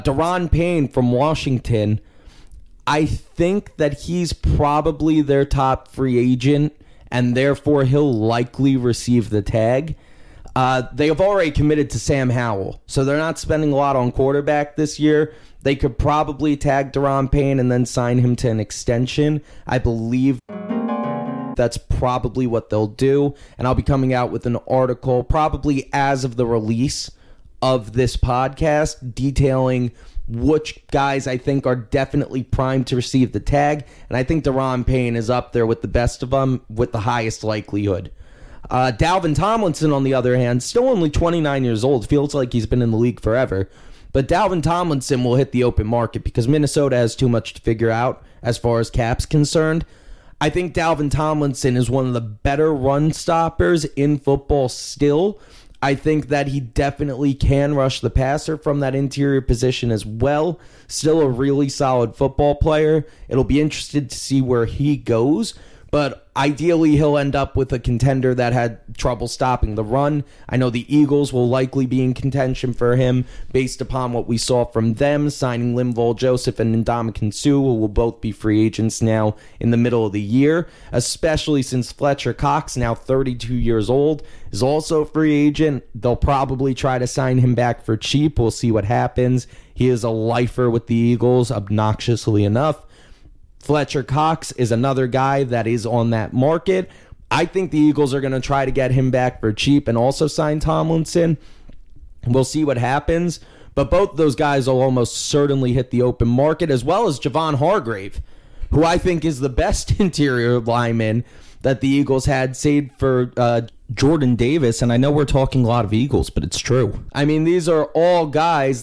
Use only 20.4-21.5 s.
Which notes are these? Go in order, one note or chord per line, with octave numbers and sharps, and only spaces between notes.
G#2 F#3
A3 A#3 C4 C#4 G4 A#4
D5 F#5 G#5 C6
E2 C#3 E3
C#3 C4
A#4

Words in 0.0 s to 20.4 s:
Daron Payne from Washington, I think that he's probably their top free agent, and therefore he'll likely receive the tag. Uh, they have already committed to Sam Howell, so they're not spending a lot on quarterback this year. They could probably tag Daron Payne and then sign him to an extension. I believe